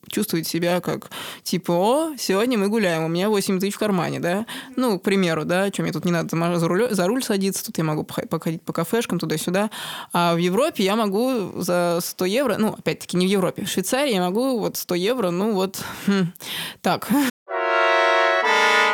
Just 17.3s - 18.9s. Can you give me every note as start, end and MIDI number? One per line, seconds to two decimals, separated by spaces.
17.50 18.39 65
17.50 18.39 66
17.50 18.39 70
17.50 18.39 73
17.50 18.39 76
18.43 18.91 56
18.43 18.91 58
18.43 18.91 62
18.43 18.91 69
18.43 18.91 83